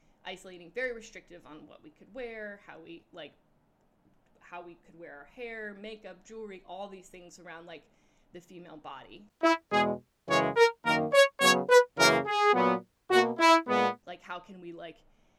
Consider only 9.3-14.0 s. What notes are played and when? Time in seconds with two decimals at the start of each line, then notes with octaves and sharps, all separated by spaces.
9.43 E4
9.72 E2 B2 G#3 G#4
10.28 F#2 C#3 E3 G#3 C#5
10.56 A#4
10.85 F#2 D#3 A#3 A#4
11.13 C#5
11.41 C#3 F#3 B3 C#5
11.69 B4
11.98 F#2 C#3 E3 A#3 A#4
12.26 G#4
12.54 A#2 F#3 B3
13.10 B2 A#3 F#4
13.38 E4
13.67 A#2 G#3 B3